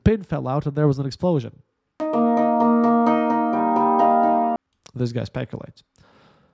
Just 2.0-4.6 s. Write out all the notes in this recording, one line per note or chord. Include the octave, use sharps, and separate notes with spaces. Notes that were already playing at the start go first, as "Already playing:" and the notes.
Already playing: D#4
A#3
D#4
A#3
A#3
D#4
D#4
G3
G3
D#4 F5
D#4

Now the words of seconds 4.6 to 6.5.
This guy speculates.